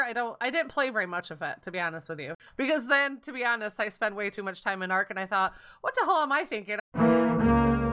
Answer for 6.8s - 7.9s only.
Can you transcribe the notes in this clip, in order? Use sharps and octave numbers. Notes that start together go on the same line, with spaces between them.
E3 A#3
C#2 A#3